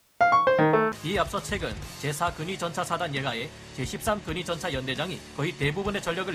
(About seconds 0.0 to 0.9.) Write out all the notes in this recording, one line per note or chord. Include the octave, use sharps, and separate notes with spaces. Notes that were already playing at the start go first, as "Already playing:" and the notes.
F5
C#6
C5
D#3
A3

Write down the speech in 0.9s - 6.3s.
이에 앞서 최근 제4 근위 전차 사단 예가의 제13 근위 전차 연대장이 거의 대부분의 전력을